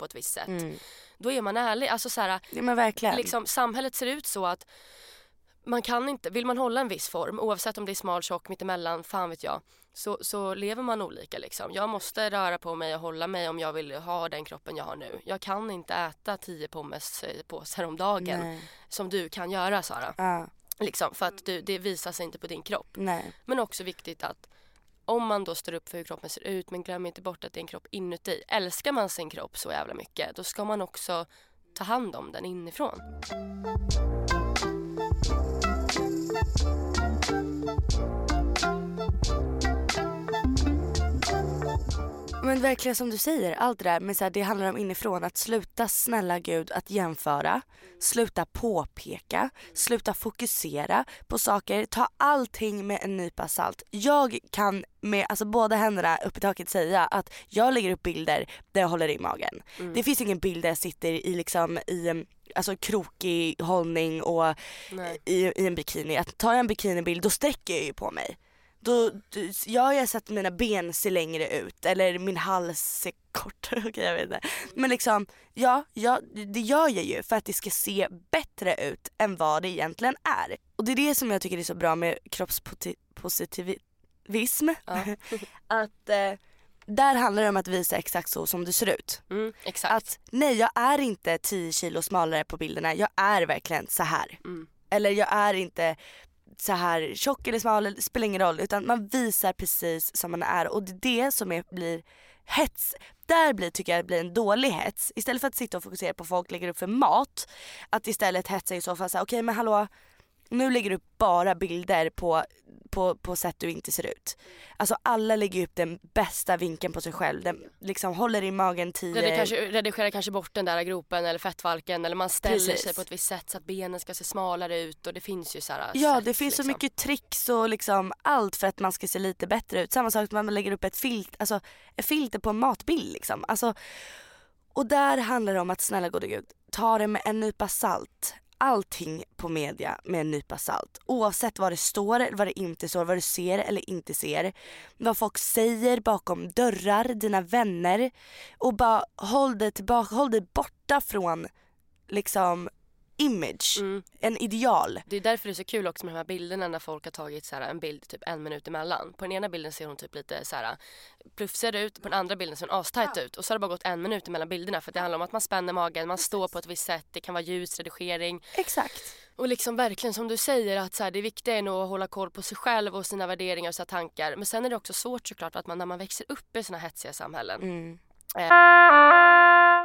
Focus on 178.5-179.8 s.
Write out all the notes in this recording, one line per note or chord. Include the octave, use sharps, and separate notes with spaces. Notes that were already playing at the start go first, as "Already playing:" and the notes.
Already playing: F4
D4
F4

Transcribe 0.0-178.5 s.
ett visst sätt. Då är man ärlig. Alltså så här, Ja men verkligen. liksom, samhället ser ut så att man kan inte, vill man hålla en viss form oavsett om det är smal, tjock, mittemellan, fan vet jag. Så, så lever man olika liksom. Jag måste röra på mig och hålla mig om jag vill ha den kroppen jag har nu. Jag kan inte äta tio pommespåsar om dagen Nej. som du kan göra Sara. Ja, Liksom, för att du, det visar sig inte på din kropp. nej. Men också viktigt att om man då står upp för hur kroppen ser ut men glöm inte bort att det är en kropp inuti. Älskar man sin kropp så jävla mycket då ska man också ta hand om den inifrån. Men verkligen som du säger, allt det där, men så här, det handlar om inifrån att sluta snälla gud att jämföra, sluta påpeka, sluta fokusera på saker, ta allting med en nypa salt. Jag kan med alltså, båda händerna upp i taket säga att jag lägger upp bilder där jag håller i magen. Det finns ingen bild där jag sitter i liksom i en alltså, krokig hållning och i, i en bikini. Att tar jag en bikinibild då sträcker jag ju på mig. Då, du- jag har sett mina ben ser längre ut eller min hals ser kortare Okej jag vet inte. Men liksom, ja, ja, det gör jag ju för att det ska se bättre ut än vad det egentligen är. Och det är det som jag tycker är så bra med kroppspositivism. att eh, där handlar det om att visa exakt så som du ser ut. Mm, exakt. Att nej jag är inte 10 kilo smalare på bilderna, jag är verkligen så här. Eller jag är inte så här tjock eller smal, det spelar ingen roll utan man visar precis som man är och det är det som är, blir hets. Där blir, tycker jag det blir en dålig hets. Istället för att sitta och fokusera på vad folk lägger upp för mat, att istället hetsa i så fall såhär, okej men hallå nu lägger du upp bara bilder på, på, på sätt du inte ser ut. Alltså alla lägger upp den bästa vinkeln på sig själv. Den liksom håller i magen tio... Redigerar kanske, redigerar kanske bort den där gropen eller fettvalken eller man ställer Precis. sig på ett visst sätt så att benen ska se smalare ut och det finns ju så här Ja sätt, det finns så liksom. mycket tricks och liksom allt för att man ska se lite bättre ut. Samma sak när man lägger upp ett, filt, alltså, ett filter på en matbild liksom. Alltså, och där handlar det om att snälla gode gud, ta det med en nypa salt. Allting på media med en nypa salt. Oavsett vad det står, vad det inte står, vad du ser eller inte ser. Vad folk säger bakom dörrar, dina vänner. Och bara håll dig tillbaka, håll dig borta från liksom image, en ideal. Det är därför det är så kul också med de här bilderna när folk har tagit så här en bild typ en minut emellan. På den ena bilden ser hon typ lite så här plufsigare ut, på den andra bilden ser hon astajt ut. Och så har det bara gått en minut emellan bilderna för det handlar om att man spänner magen, man står på ett visst sätt, det kan vara ljusredigering. Exakt. Och liksom verkligen som du säger att så här, det viktiga är nog att hålla koll på sig själv och sina värderingar och sina tankar. Men sen är det också svårt såklart att man när man växer upp i såna hetsiga samhällen eh,